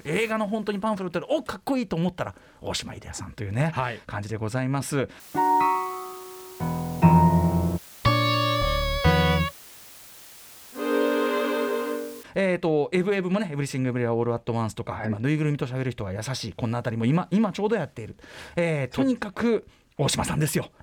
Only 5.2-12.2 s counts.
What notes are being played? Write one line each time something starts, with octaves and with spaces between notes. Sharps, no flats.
D4 F#4 A#5
C#6 D#6 E6 B6
E1 B3
E1 F2 E3 A#5 D#7 E7
A#2 D4 C#5 D5
D1
E2 D#3 F3 B3
B3 D4 G#4 A#4 C5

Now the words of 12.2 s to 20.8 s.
えっ、ー、とエブエブもねエブリシングブリアオールアットワンスとか、はい、まあ、ぬいぐるみと喋る人は優しい。こんなあたりも今今ちょうどやっている、えー、とにかく大島さんですよ。